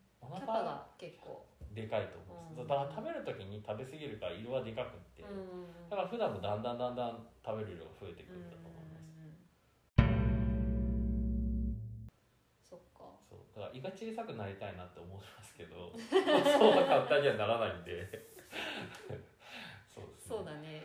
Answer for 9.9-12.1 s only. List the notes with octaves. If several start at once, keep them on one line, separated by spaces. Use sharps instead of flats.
B1 A2 G3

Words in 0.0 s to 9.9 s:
おキャ腹パが結構。でかいと思うんです、うん。だから食べる時に食べ過ぎるから色はでかくって、うんだから普段もだんだんだんだん食べる量が増えてくるんだと思います、うんうんうん。